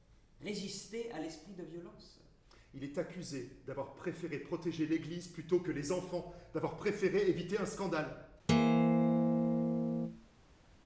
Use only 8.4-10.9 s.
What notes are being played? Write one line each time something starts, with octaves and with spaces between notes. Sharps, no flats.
E3 A#3 C5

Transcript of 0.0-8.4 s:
Résister à l'esprit de violence. Il est accusé d'avoir préféré protéger l'Église plutôt que les enfants, d'avoir préféré éviter un scandale.